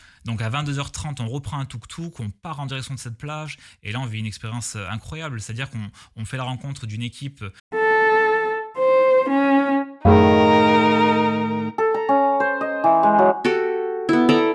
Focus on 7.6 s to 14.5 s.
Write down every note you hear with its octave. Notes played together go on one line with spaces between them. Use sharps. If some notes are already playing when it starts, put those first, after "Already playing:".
A4
C5
C#4
F#2 A2 D#3 D#4 G#4 A#4 F5
A4
A#5
C#4
C5
D#5
E3
G#3
F#3
F#4 G4 A4
B3 E4
A4 D5 E5 A#5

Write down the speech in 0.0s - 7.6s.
Donc à 22h30, on reprend un tuk-tuk, on part en direction de cette plage, et là on vit une expérience incroyable, c'est-à-dire qu'on on fait la rencontre d'une équipe,